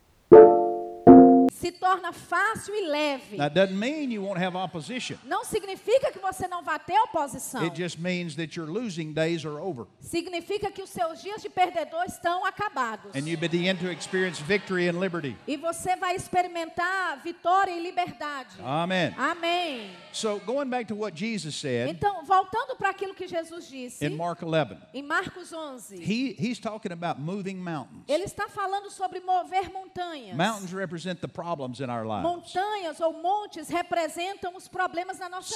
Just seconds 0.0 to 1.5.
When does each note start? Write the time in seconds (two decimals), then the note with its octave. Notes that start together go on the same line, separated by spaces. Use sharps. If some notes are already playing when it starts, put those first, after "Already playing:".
0.32 F4 A4 D5 F5
1.07 C4 F4 A#4 F5